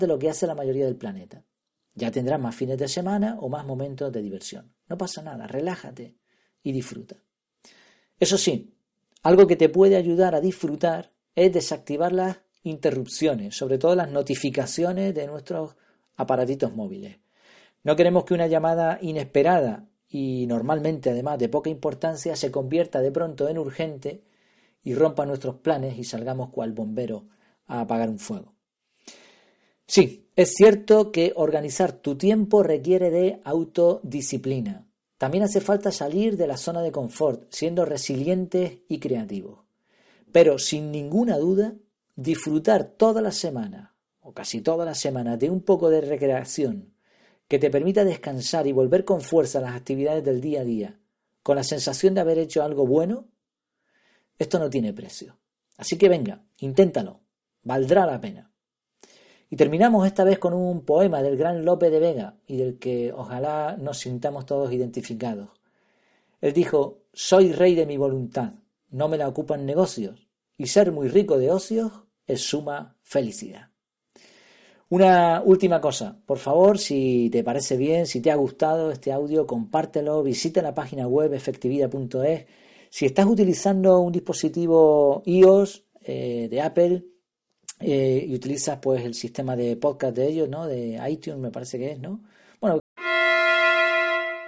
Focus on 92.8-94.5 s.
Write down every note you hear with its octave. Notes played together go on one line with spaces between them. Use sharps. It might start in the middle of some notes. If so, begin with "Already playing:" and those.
F4 E5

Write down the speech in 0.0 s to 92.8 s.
de lo que hace la mayoría del planeta. Ya tendrás más fines de semana o más momentos de diversión. No pasa nada, relájate y disfruta. Eso sí, algo que te puede ayudar a disfrutar es desactivar las interrupciones, sobre todo las notificaciones de nuestros aparatitos móviles. No queremos que una llamada inesperada y normalmente además de poca importancia se convierta de pronto en urgente y rompa nuestros planes y salgamos cual bombero a apagar un fuego. Sí, es cierto que organizar tu tiempo requiere de autodisciplina. También hace falta salir de la zona de confort, siendo resilientes y creativos. Pero sin ninguna duda, disfrutar toda la semana, o casi toda la semana, de un poco de recreación que te permita descansar y volver con fuerza a las actividades del día a día, con la sensación de haber hecho algo bueno, esto no tiene precio. Así que venga, inténtalo. Valdrá la pena. Y terminamos esta vez con un poema del gran Lope de Vega y del que ojalá nos sintamos todos identificados. Él dijo, soy rey de mi voluntad, no me la ocupan negocios, y ser muy rico de ocios es suma felicidad. Una última cosa, por favor, si te parece bien, si te ha gustado este audio, compártelo, visita la página web efectividad.es. Si estás utilizando un dispositivo iOS eh, de Apple eh, y utilizas pues el sistema de podcast de ellos, ¿no? De iTunes me parece que es, ¿no? Bueno,